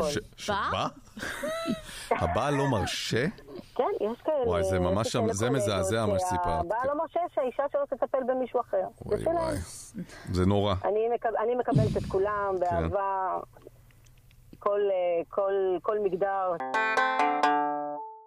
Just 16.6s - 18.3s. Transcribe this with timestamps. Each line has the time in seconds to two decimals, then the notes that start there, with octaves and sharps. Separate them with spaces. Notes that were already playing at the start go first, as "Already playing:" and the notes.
Already playing: C3
16.74 A3
16.97 A3 C4
17.19 D3
17.43 D3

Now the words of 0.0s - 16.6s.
ש- שבא? הבעל לא מרשה? כן, יש כאלה. וואי, זה ממש- זה מזעזע מה שסיפרת. שהבעל לא מרשה שהאישה שלו תטפל במישהו אחר. זה וואי. וואי, זה נורא. אני, מקב... אני מקבלת את כולם כן. באהבה, כל, אה, כל, כל מגדר,